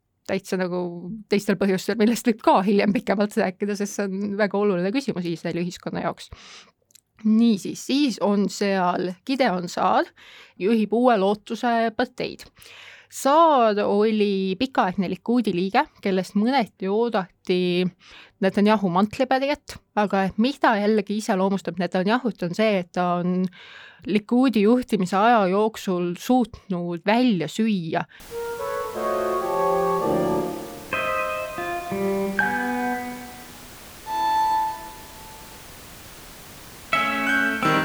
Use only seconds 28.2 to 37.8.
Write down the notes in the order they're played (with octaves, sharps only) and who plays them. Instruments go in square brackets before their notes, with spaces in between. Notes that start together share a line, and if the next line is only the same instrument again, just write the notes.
[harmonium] A#4
A4 B4 C#5
A3 F4 F#4 C5 C#5 D#5
F3 G4 C#5
D2 A2 F3 A#3 D5
[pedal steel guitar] C5 D#5 E5
F4
G3
B3 F#5 G#5 G6
[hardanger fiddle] E4 A5
[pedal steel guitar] A3 C#4 E5 [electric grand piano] C#7
[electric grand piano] F#6 G6
[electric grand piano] D#3 E6 [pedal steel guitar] G3 C4